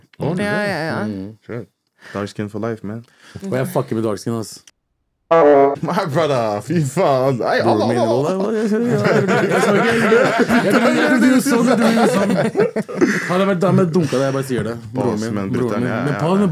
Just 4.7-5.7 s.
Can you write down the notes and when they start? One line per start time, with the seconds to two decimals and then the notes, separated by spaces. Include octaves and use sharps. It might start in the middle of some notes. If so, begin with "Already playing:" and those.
5.31 E3
5.42 D3
5.54 C#3